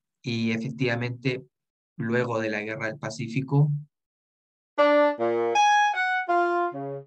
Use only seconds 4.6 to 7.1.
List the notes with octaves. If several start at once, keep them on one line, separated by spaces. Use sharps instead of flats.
D4
A#2
G#5
F#5
F4
C#3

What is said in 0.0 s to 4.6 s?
y efectivamente, luego de la Guerra del Pacífico,